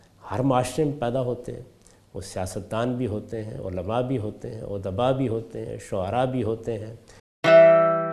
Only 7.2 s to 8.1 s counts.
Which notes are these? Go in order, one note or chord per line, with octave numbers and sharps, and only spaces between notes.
E3 G3 E5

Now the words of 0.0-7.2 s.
ہر معاشرے میں پیدا ہوتے ہیں۔ وہ سیاستدان بھی ہوتے ہیں، علماء بھی ہوتے ہیں ادبا بھی ہوتے ہیں، شعراء بھی ہوتے ہیں۔